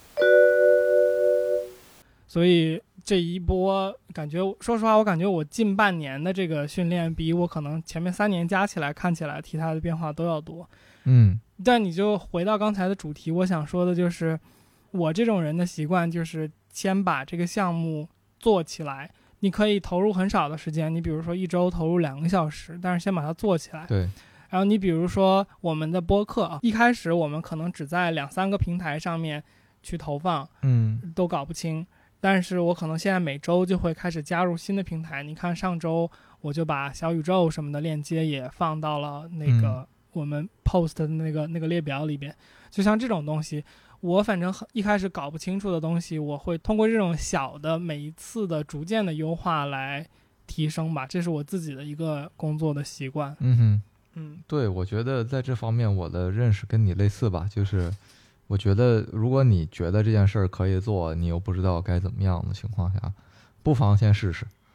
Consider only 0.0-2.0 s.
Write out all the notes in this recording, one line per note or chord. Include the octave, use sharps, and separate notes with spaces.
F#4 B4 D5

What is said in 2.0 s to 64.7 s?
所以这一波感觉，说实话，我感觉我近半年的这个训练，比我可能前面三年加起来看起来，体态的变化都要多。嗯但你就回到刚才的主题，我想说的就是，我这种人的习惯就是先把这个项目做起来。你可以投入很少的时间，你比如说一周投入两个小时，但是先把它做起来。对，然后你比如说我们的播客啊，一开始我们可能只在两三个平台上面去投放，嗯都搞不清。但是我可能现在每周就会开始加入新的平台。你看上周 我就把小宇宙什么的链接也放到了那个我们 post 的那个那个列表里边。就像这种东西，我反正很一开始搞不清楚的东西，我会通过这种小的每一次的逐渐的优化来提升吧。这是我自己的一个工作的习惯。嗯哼。嗯对，我觉得在这方面我的认识跟你类似吧，就是我觉得如果你觉得这件事儿可以做，你又不知道该怎么样的情况下，不妨先试试，